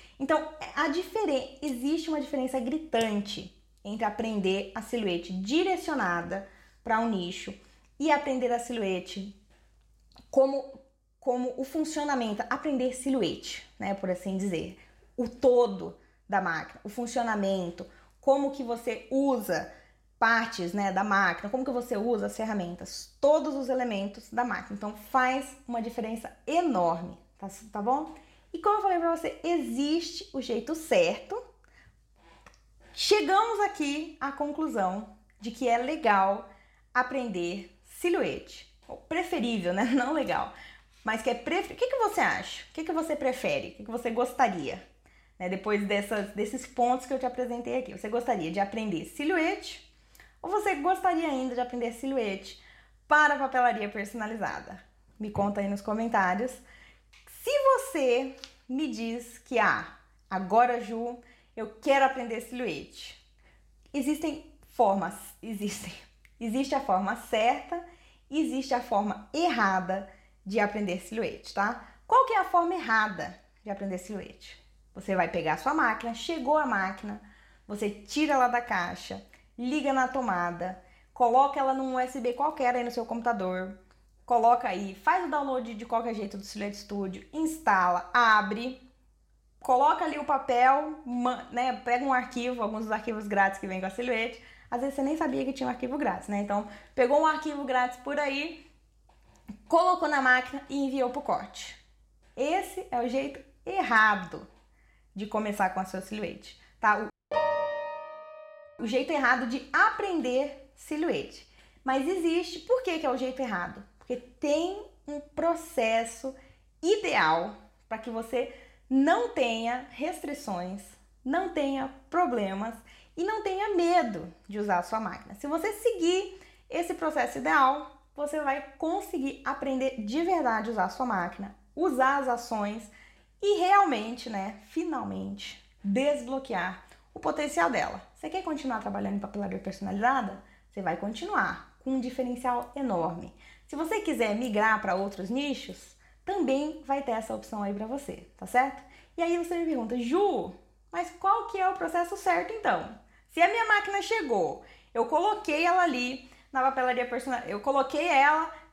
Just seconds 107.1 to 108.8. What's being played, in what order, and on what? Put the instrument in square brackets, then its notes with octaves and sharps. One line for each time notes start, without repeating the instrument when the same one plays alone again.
[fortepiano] D5 D#5 A#5